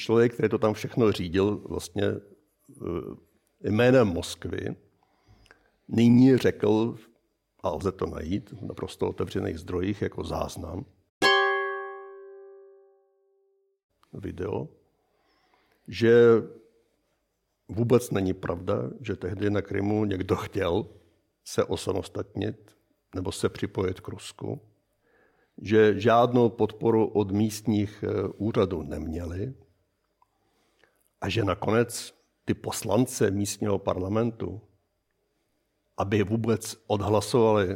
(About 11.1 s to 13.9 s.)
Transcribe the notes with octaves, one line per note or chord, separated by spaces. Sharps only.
G4 C#5 C6 C#6